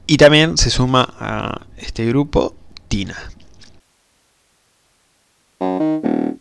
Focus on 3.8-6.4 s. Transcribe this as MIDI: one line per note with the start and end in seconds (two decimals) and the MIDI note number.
5.61 5.77 42
5.80 5.96 51
6.03 6.29 27